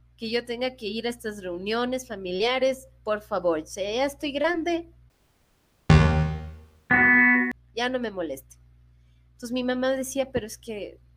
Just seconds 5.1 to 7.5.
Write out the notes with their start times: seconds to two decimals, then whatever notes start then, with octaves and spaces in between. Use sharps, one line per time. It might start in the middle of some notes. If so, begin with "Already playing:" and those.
5.90 D#2
6.91 B3 F#4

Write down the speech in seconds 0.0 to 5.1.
que yo tenga que ir a estas reuniones familiares, por favor, si ya estoy grande,